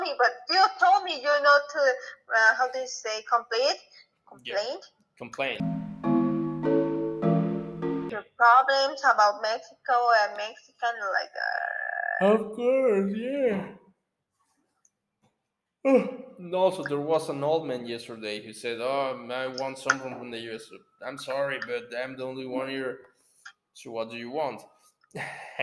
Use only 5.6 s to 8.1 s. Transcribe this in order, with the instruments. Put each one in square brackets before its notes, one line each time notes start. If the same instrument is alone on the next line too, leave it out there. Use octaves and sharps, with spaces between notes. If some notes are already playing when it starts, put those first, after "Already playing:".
Already playing: [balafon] E3 G#3 C4
D#3 G#3 B3 E4
C#4 E4 A4 C#5
E3 G#3 C#4 F4 A#4
C#4 F4 A#4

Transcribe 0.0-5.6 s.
me, but you told me you know to uh, how do you say complete Yeah. complaint Complain.